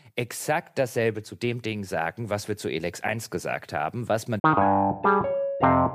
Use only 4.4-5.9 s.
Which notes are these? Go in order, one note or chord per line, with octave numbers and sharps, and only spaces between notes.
D#3
G2 F#5 G#5
G3 G#4 A5
C#5
F2 C3 C5 F5 A#5